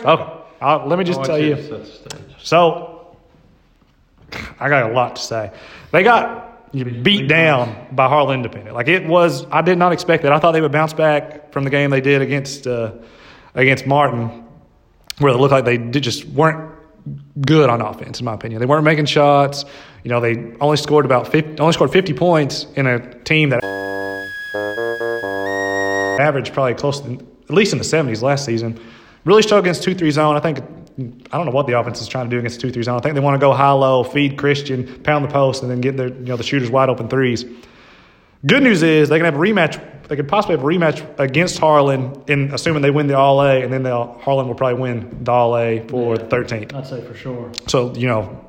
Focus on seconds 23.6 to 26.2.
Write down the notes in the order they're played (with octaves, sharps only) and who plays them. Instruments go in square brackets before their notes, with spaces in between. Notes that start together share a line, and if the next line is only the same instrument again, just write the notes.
[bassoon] G2 [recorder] G#6
[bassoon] G#2
A#2
A#2
G2
[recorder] A#6